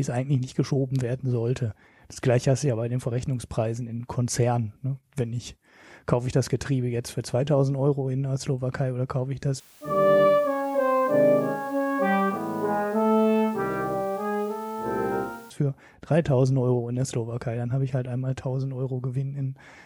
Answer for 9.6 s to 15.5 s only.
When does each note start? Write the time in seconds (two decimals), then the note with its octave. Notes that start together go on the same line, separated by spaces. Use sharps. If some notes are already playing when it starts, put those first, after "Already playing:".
9.84 D#2 D3 G3 D4 D5
10.46 C#4 C#5
10.77 C4 C5
11.08 C3 D#3 G#3 D4 D5
11.38 C#4 C#5
11.70 C#4 C#5
12.01 G3 G4
12.31 A2 E3 G#3 B3
12.62 G#3 G#4
12.93 A3 A4
13.55 C2 C3 D#3 G3 G4
13.86 G3 G4
14.17 G#3 G#4
14.48 A3 A4
14.79 C2 A#2 G3 C4
15.10 A#3 A#4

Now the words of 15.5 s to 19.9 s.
für 3000 Euro in der Slowakei, dann habe ich halt einmal 1000 Euro Gewinn in